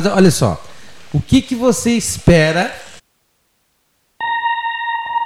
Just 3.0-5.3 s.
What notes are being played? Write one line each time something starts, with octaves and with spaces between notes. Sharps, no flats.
A#5
A#5